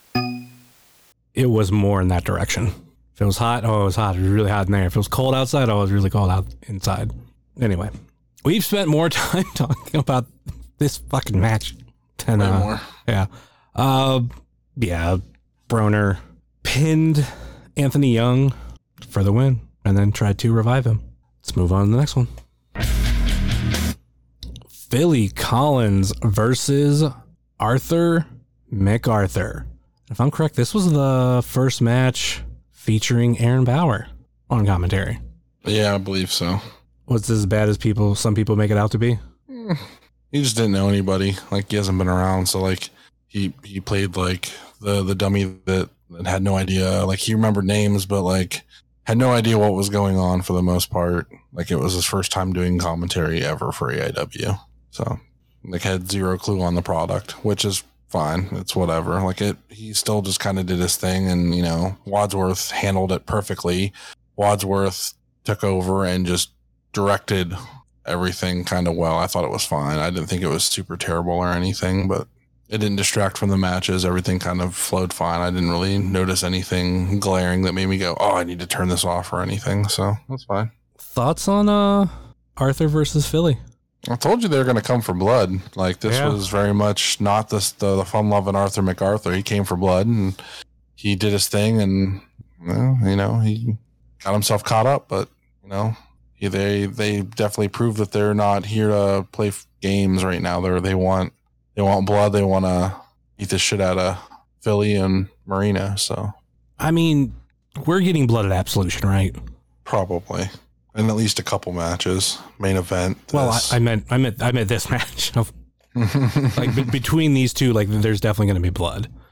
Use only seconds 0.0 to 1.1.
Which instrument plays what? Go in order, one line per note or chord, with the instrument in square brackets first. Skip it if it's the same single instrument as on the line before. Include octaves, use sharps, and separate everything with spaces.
[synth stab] B2 D#7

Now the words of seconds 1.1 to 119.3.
it was more in that direction. If it was hot, oh, it was hot. It was really hot in there. If it was cold outside, oh, it was really cold out inside. Anyway, we've spent more time talking about this fucking match than uh, more. yeah. Uh, yeah, Broner pinned Anthony Young for the win and then tried to revive him. Let's move on to the next one. Philly Collins versus Arthur MacArthur. If I'm correct, this was the first match featuring Aaron Bauer on commentary. Yeah, I believe so. Was this as bad as people some people make it out to be? Mm. He just didn't know anybody. Like he hasn't been around, so like he he played like the the dummy that, that had no idea. Like he remembered names, but like had no idea what was going on for the most part. Like it was his first time doing commentary ever for AIW. So like had zero clue on the product, which is fine. It's whatever. Like it he still just kind of did his thing and you know, Wadsworth handled it perfectly. Wadsworth took over and just directed everything kind of well. I thought it was fine. I didn't think it was super terrible or anything, but it didn't distract from the matches. Everything kind of flowed fine. I didn't really notice anything glaring that made me go, "Oh, I need to turn this off" or anything. So that's fine. Thoughts on uh Arthur versus Philly? I told you they were going to come for blood. Like this Yeah. was very much not this the, the fun loving Arthur MacArthur. He came for blood and he did his thing, and well, you know he got himself caught up. But you know he, they they definitely proved that they're not here to play f- games right now. They they want they want blood. They want to eat the shit out of Philly and Marina. So I mean, we're getting blood at Absolution, right? probably. And at least a couple matches, main event. Well, I. I meant I meant I meant this match. like be- between these two, like there's definitely going to be blood.